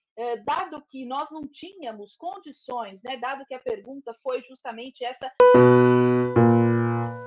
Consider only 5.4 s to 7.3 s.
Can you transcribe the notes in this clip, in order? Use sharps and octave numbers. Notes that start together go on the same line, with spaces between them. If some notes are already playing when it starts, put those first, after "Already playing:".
Already playing: B4
B2
A#2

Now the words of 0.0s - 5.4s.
eh, dado que nós não tínhamos condições, né, dado que a pergunta foi justamente essa